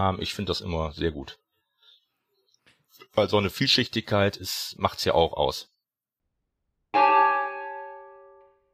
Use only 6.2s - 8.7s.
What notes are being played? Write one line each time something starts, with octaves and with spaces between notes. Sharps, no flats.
G4 C#5 G#5 A5